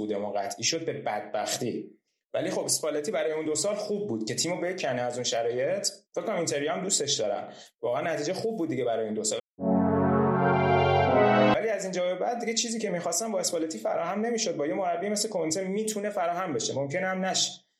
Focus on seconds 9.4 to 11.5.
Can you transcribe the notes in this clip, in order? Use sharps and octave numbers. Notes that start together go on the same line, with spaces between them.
F#2 C#3 F#3 A3
F5 G5
B2 G#3 C4 D#4 E5 F#5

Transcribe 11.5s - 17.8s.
ولی از اینجا به بعد دیگه چیزی که می‌خواستم با اسپالتی فراهم نمی‌شد. با یه مربی مثل کنته می‌تونه فراهم بشه. ممکنه هم نشه.